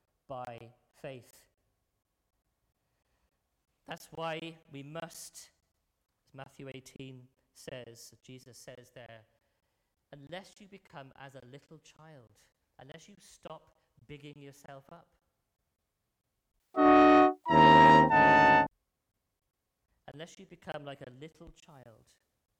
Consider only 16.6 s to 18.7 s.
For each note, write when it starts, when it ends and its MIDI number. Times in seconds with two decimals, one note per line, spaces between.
16.78 17.26 62
16.78 17.26 66
16.78 17.26 69
16.78 17.26 75
17.48 18.05 39
17.48 18.05 60
17.48 18.05 61
17.48 18.05 64
17.48 18.05 82
18.11 18.62 32
18.11 18.62 38
18.11 18.62 61
18.11 18.62 63
18.11 18.62 78
18.11 18.62 81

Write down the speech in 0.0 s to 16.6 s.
by faith. That's why we must, as Matthew 18 says, Jesus says there, unless you become as a little child, unless you stop bigging yourself up,